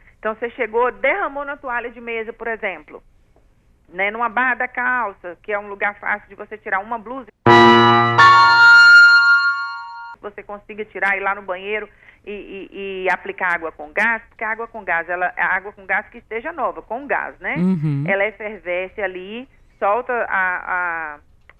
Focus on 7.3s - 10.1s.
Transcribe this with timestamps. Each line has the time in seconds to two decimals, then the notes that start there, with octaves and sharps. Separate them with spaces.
7.46 A#2 B5
8.18 A#5 C#6 F6 A6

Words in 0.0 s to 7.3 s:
Então, você chegou, derramou na toalha de mesa, por exemplo né, numa barra da calça, que é um lugar fácil de você tirar uma blusa